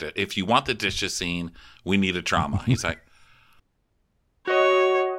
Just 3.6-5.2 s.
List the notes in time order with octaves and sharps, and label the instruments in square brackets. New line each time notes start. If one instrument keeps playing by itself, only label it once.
[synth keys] F#4 D#5 [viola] C#5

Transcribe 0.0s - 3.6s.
Di- if you want the dishes scene, we need a trauma. He's like,